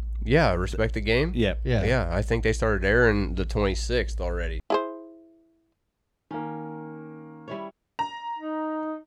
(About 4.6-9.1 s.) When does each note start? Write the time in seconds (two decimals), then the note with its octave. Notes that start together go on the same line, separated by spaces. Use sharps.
4.70 E4 G#4 C5
6.31 D#3 A#3 C#4
7.48 G3 E4 C#5
7.99 A#5
8.38 D#4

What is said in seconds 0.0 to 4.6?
Yeah, respect the game. yeah Yeah. Yeah, I think they started airing the 26th already.